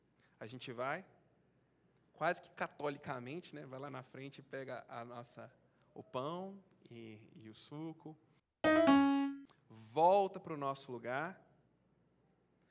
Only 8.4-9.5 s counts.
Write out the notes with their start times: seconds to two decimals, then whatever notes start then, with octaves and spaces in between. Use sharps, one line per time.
8.64 D#4
8.76 E4
8.87 C#4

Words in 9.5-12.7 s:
volta para o nosso lugar.